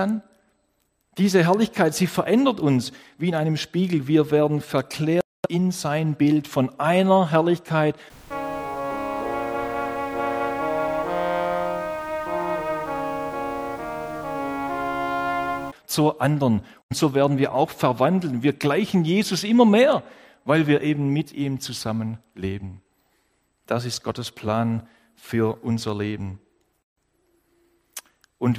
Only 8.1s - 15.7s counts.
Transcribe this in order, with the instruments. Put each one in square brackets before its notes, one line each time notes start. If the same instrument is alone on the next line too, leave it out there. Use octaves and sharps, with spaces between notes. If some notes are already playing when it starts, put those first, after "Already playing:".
[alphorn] D#3 [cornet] C#4
[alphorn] C#3
[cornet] C#4
[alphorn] G#2
A#2
A#2
D#3
[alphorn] F3 [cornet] D#4
[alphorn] F3
D#3
[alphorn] D#3 [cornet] C#4
[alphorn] A#2 [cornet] C#4
[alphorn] D#3 [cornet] A#3
[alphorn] D#3
[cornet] C#4
[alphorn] C#3
[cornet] F4